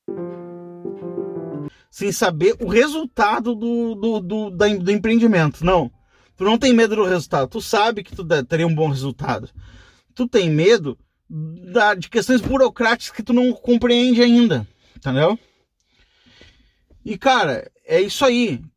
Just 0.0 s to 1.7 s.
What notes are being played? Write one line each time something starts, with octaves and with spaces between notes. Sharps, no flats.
G3
F3
G3
F3
G3
E3
D3